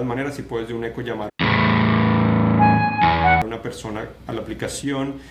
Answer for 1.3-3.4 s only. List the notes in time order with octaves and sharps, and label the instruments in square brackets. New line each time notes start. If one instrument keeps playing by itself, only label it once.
[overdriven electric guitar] E2 A2
[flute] G#5
[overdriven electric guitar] E2
[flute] F#5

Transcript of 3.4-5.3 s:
a una persona a la aplicación,